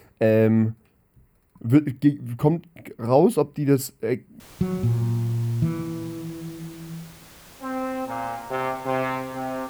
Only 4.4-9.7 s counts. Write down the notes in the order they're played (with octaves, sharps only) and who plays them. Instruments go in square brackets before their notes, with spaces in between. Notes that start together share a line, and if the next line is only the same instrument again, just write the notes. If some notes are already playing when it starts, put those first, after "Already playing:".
[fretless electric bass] F#3
A#2
E3
[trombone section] C4
A#2
C3
C3
C3